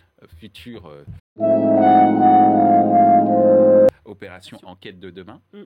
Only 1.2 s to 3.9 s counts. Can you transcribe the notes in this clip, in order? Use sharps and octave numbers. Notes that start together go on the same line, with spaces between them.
A2 F3 G#3 C4 D#4 E5
F#5
F#5
F5
F5
C5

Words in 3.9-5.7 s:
opération enquête de demain mm.